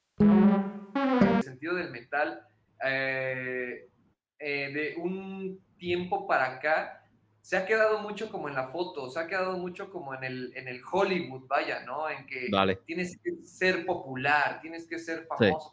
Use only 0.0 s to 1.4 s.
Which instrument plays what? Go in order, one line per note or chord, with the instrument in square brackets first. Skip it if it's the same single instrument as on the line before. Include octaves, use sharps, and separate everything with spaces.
[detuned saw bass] E3 [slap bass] G#3
[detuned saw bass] F#3
G3
C#4
C4
B3
[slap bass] G3 [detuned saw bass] A#3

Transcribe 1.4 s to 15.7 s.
sentido del metal eh, eh, de un tiempo para acá, se ha quedado mucho como en la foto, se ha quedado mucho como en el, en el Hollywood, vaya, ¿no? En que tienes que ser popular, tienes que ser famoso,